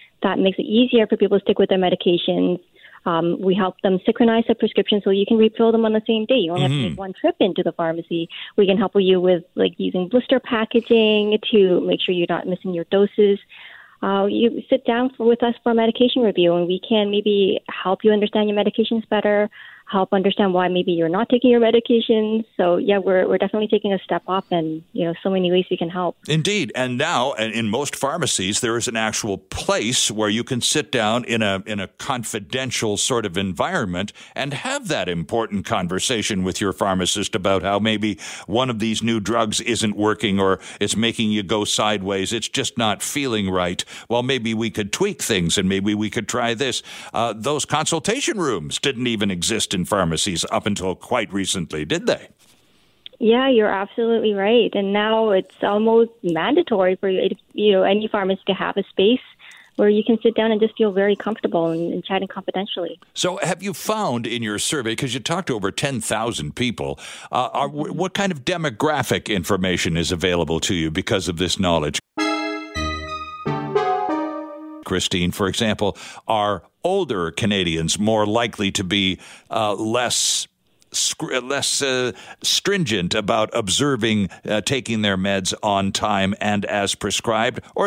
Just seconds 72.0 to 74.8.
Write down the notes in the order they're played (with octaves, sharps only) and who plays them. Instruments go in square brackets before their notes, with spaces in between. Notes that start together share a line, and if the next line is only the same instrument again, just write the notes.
[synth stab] D#4 G#4 E5 E6 G#6 C7
D#2 D#5 B6
D#6
D3 A3 G4 A4
G4 G#4 C5 F#5
D#4 D5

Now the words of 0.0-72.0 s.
that makes it easier for people to stick with their medications. Um, we help them synchronize their prescriptions so you can refill them on the same day. You only mm-hmm. have to make mm-hmm. one trip into the pharmacy. We can help you with like using blister packaging to make sure you're not missing your doses. Uh, you sit down for, with us for a medication review, and we can maybe help you understand your medications better, help understand why maybe you're not taking your medications. So yeah, we're we're definitely taking a step up, and you know, so many ways we can help. Indeed, and now in most pharmacies, there is an actual place where you can sit down in a in a confidential sort of environment and have that important conversation with your pharmacist about how maybe one of these new drugs isn't working or it's making you go sideways. It's just not feeling right. Well, maybe we could tweak things, and maybe we could try this. Uh, those consultation rooms didn't even exist in pharmacies up until quite recently, did they? Yeah, you're absolutely right. And now it's almost mandatory for you—you know any pharmacy to have a space where you can sit down and just feel very comfortable and, and chatting confidentially. So, have you found in your survey, because you talked to over 10,000 people, uh, are, what kind of demographic information is available to you because of this knowledge,